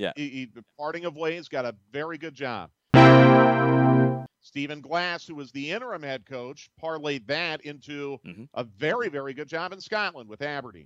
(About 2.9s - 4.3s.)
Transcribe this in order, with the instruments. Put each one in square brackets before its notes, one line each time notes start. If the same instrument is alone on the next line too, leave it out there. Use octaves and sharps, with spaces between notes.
[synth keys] C3 A#3 C4 E4 G5